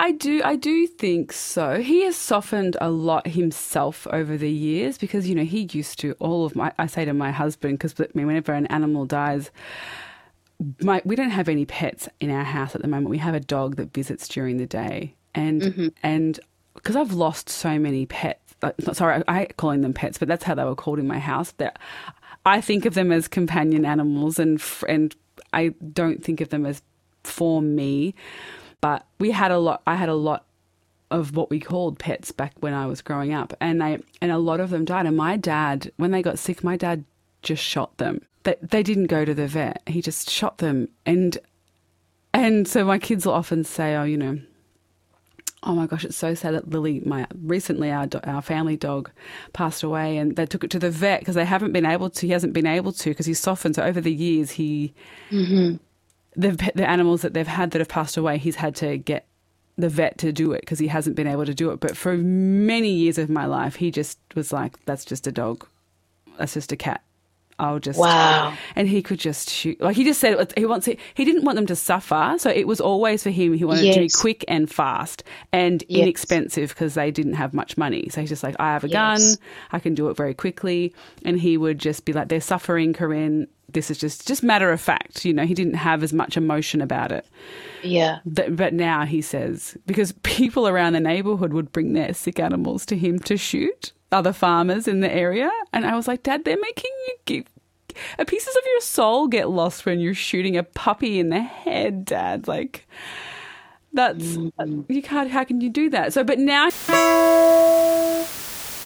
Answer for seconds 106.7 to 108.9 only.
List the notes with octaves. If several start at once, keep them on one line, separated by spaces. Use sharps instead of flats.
E4 C#5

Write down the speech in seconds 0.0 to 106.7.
I do. I do think so. He has softened a lot himself over the years because you know he used to all of my. I say to my husband because I mean, whenever an animal dies. My, we don't have any pets in our house at the moment. We have a dog that visits during the day, and mm-hmm. and because I've lost so many pets sorry, I calling them pets, but that's how they were called in my house. That I think of them as companion animals, and and I don't think of them as for me. But we had a lot. I had a lot of what we called pets back when I was growing up, and I and a lot of them died. And my dad, when they got sick, my dad just shot them. They they didn't go to the vet. He just shot them, and and so my kids will often say, "Oh, you know." Oh my gosh, it's so sad that Lily, my recently our our family dog, passed away, and they took it to the vet because they haven't been able to. He hasn't been able to because he's softened. So over the years, he mm-hmm. the the animals that they've had that have passed away, he's had to get the vet to do it because he hasn't been able to do it. But for many years of my life, he just was like, "That's just a dog. That's just a cat." I'll just wow. And he could just shoot. Like he just said, he wants. it. He didn't want them to suffer, so it was always for him. He wanted yes. it to be quick and fast and yes. inexpensive because they didn't have much money. So he's just like, I have a yes. gun, I can do it very quickly, and he would just be like, they're suffering, Corinne. This is just just matter of fact. You know, he didn't have as much emotion about it. Yeah. But, but now he says because people around the neighborhood would bring their sick animals to him to shoot other farmers in the area. And I was like, Dad, they're making you give pieces of your soul get lost when you're shooting a puppy in the head, Dad. Like, that's mm. you can't. How can you do that? So, but now